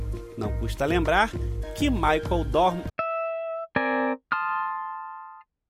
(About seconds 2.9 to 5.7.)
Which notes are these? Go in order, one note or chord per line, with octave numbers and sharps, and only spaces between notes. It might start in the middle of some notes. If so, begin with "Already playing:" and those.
E5
C4 A#4 D5 G#5
A5 C6 D#6 F6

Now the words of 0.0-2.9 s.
Não custa lembrar que Michael Dorn